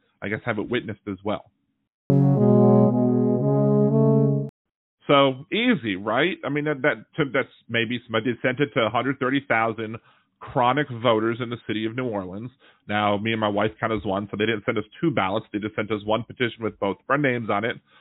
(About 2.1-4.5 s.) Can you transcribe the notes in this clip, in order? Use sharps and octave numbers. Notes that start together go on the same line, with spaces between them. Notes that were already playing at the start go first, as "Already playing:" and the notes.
Already playing: C#3 F#3
B2 F#3 G#3
B2 G#3
C#3 G#3
C#3 G#3 A3